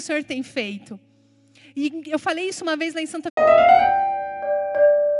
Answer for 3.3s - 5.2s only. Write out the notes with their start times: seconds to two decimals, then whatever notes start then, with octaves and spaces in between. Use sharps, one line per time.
3.37 D#5
3.47 E5
3.58 F5
3.69 F#5
3.79 D5 G5
4.11 D5
4.42 D5
4.75 D5